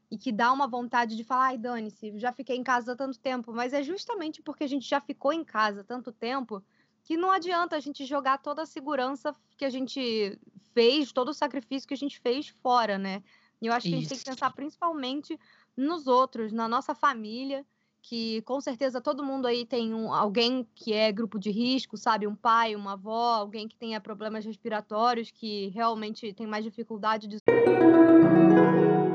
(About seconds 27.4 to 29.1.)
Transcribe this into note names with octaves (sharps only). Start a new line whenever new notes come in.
A#4
F#4
E4
E4
E4
D#3 F#3 A#3 E4
F#4
G#4
B4
A#4
F#4